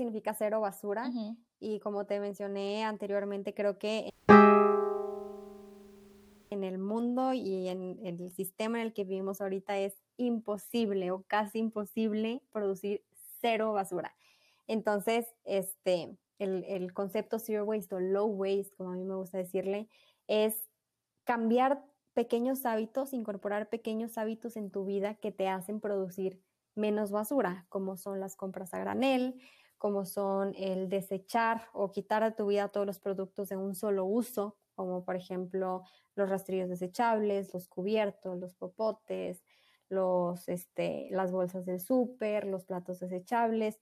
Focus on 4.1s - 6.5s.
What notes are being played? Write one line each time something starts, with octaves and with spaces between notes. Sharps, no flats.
G#3 G4 D#5 E5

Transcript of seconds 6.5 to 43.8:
en el mundo y en el sistema en el que vivimos ahorita es imposible o casi imposible producir cero basura. Entonces, este, el, concepto zero waste o low waste, como a mí me gusta decirle, es cambiar pequeños hábitos, incorporar pequeños hábitos en tu vida que te hacen producir menos basura, como son las compras a granel, como son el desechar o quitar de tu vida todos los productos de un solo uso, como por ejemplo los rastrillos desechables, los cubiertos, los popotes, los, este, las bolsas del súper, los platos desechables,